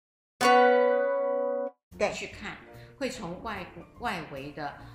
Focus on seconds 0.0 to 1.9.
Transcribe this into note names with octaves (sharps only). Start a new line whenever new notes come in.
B3 C#4 B4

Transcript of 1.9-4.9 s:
去看，会从外外围的